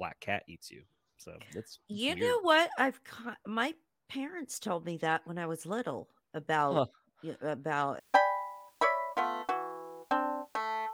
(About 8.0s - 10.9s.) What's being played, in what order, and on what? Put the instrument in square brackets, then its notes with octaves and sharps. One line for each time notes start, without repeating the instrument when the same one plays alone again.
[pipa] D5 G5 G#5 B5
C#5 D5 E5 B5
A3 B3 F4
E3 F#4
C4 D4
A3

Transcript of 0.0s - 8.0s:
black cat eats you. So it's You weird. know what? I've my parents told me that when I was little about Huh. about